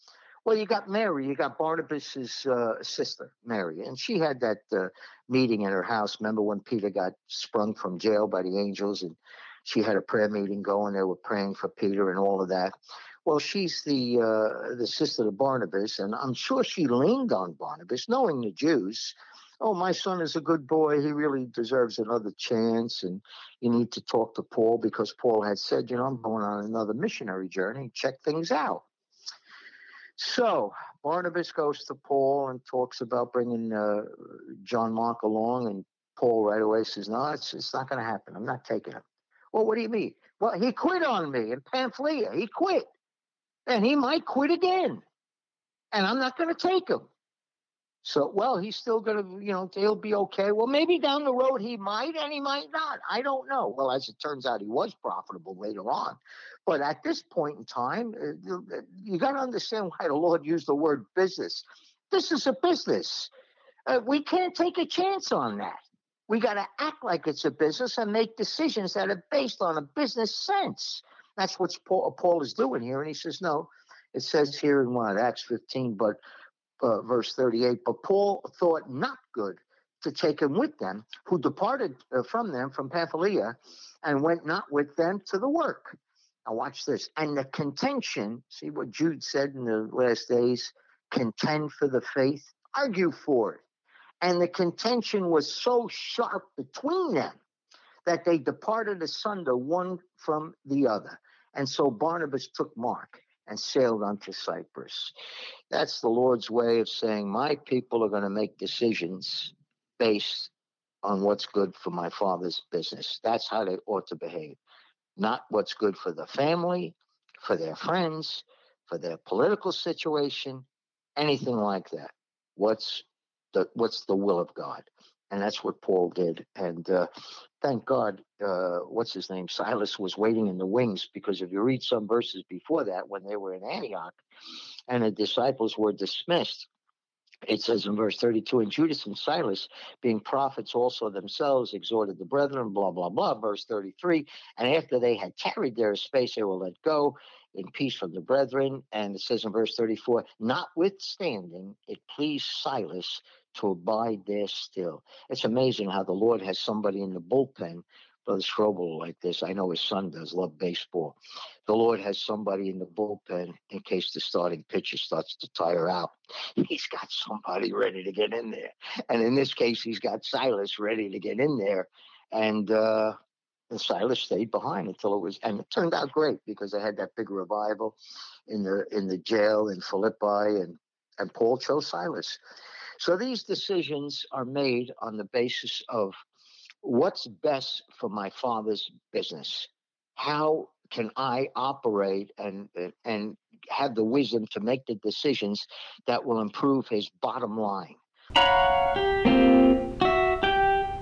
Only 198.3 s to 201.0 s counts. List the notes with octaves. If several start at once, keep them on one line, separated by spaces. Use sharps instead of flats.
C#5 F5 F#5 A#5 B5
G4
A#3 C4 F4 G4
F#4 E5
G4 G5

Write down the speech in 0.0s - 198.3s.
Well, you got Mary, you got Barnabas's uh, sister, Mary, and she had that uh, meeting in her house. Remember when Peter got sprung from jail by the angels, and she had a prayer meeting going. They were praying for Peter and all of that. Well, she's the uh, the sister of Barnabas, and I'm sure she leaned on Barnabas, knowing the Jews. Oh, my son is a good boy. He really deserves another chance, and you need to talk to Paul because Paul had said, you know, I'm going on another missionary journey. Check things out. So Barnabas goes to Paul and talks about bringing uh, John Mark along, and Paul right away says, "No, it's it's not going to happen. I'm not taking him." Well, what do you mean? Well, he quit on me in Pamphylia. He quit, and he might quit again, and I'm not going to take him. So, well, he's still going to, you know, he'll be okay. Well, maybe down the road he might and he might not. I don't know. Well, as it turns out, he was profitable later on. But at this point in time, uh, you got to understand why the Lord used the word business. This is a business. Uh, we can't take a chance on that. We got to act like it's a business and make decisions that are based on a business sense. That's what Paul, Paul is doing here. And he says, no, it says here in what, Acts 15, but uh, verse 38. But Paul thought not good to take him with them, who departed uh, from them from Pamphylia and went not with them to the work. Now, watch this. And the contention, see what Jude said in the last days contend for the faith, argue for it. And the contention was so sharp between them that they departed asunder one from the other. And so Barnabas took Mark and sailed unto Cyprus. That's the Lord's way of saying, My people are going to make decisions based on what's good for my father's business. That's how they ought to behave, not what's good for the family, for their friends, for their political situation, anything like that. What's the what's the will of God? And that's what Paul did. And uh, thank God, uh, what's his name? Silas was waiting in the wings because if you read some verses before that, when they were in Antioch and the disciples were dismissed, it says in verse 32 and judas and silas being prophets also themselves exhorted the brethren blah blah blah verse 33 and after they had tarried there a space they were let go in peace from the brethren. And it says in verse 34 notwithstanding it pleased silas to abide there still. It's amazing how the lord has somebody in the bullpen Brother Strobel like this. I know his son does, love baseball. The Lord has somebody in the bullpen in case the starting pitcher starts to tire out. He's got somebody ready to get in there. And in this case, he's got Silas ready to get in there. And uh and Silas stayed behind until it was, and it turned out great because they had that big revival in the in the jail in Philippi, and and Paul chose Silas. So these decisions are made on the basis of what's best for my father's business? How can I operate and and have the wisdom to make the decisions that will improve his bottom line?